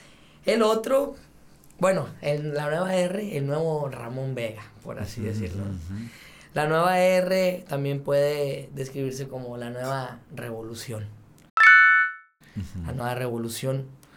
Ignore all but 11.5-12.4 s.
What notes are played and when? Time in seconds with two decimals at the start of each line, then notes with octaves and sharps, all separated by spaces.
11.57 E6
11.60 A6
11.63 C#7
11.67 F#6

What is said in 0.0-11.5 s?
El otro, bueno, el- la nueva R, el nuevo Ramón Vega, por así decirlo. Ujú. La nueva R también puede describirse como la nueva revolución.